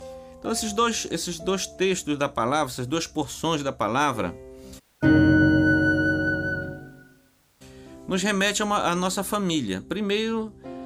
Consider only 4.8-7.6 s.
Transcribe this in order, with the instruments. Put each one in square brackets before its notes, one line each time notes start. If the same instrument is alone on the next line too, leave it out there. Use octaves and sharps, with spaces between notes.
[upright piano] F#1 C2 [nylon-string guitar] D#3 F#3 D#4 [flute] F#6